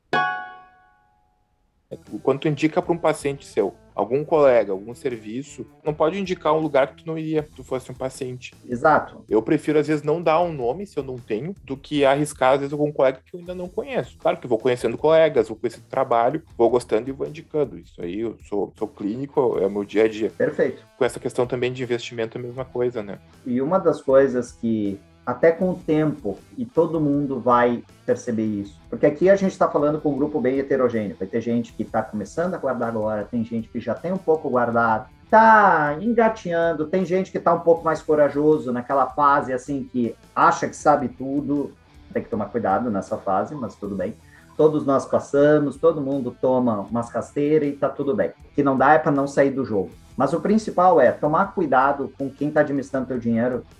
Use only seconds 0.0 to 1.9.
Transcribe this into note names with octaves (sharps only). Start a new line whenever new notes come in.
F#5 G#5 C#6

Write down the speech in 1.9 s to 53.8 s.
É quando tu indica para um paciente seu, algum colega, algum serviço, não pode indicar um lugar que tu não iria, se tu fosse um paciente. Exato. Eu prefiro, às vezes, não dar um nome, se eu não tenho, do que arriscar, às vezes, algum colega que eu ainda não conheço. Claro que vou conhecendo colegas, vou conhecendo trabalho, vou gostando e vou indicando. Isso aí, eu sou, sou clínico, é o meu dia a dia. Perfeito. Com essa questão também de investimento, é a mesma coisa, né? E uma das coisas que até com o tempo, e todo mundo vai perceber isso. Porque aqui a gente está falando com um grupo bem heterogêneo. Vai ter gente que está começando a guardar agora, tem gente que já tem um pouco guardado, está engateando, tem gente que está um pouco mais corajoso naquela fase assim que acha que sabe tudo. Tem que tomar cuidado nessa fase, mas tudo bem. Todos nós passamos, todo mundo toma umas rasteiras e está tudo bem. O que não dá é para não sair do jogo. Mas o principal é tomar cuidado com quem está administrando teu dinheiro